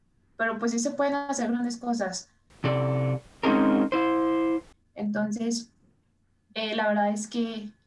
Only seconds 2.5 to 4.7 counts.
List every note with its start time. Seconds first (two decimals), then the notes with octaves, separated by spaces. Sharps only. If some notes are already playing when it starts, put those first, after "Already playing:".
2.64 C3 A4 D5
3.43 G#3 C4 C#4 D#4 G#4 A#4
3.92 E4 C5